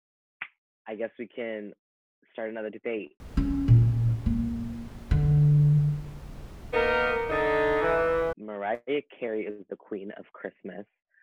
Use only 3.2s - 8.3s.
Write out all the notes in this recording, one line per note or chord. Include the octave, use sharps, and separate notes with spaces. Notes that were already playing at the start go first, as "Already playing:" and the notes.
C#4
A#2
A#3
D3
A#3 B3 D#4 A#4
D3 D#4
E3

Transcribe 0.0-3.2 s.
I guess we can start another debate.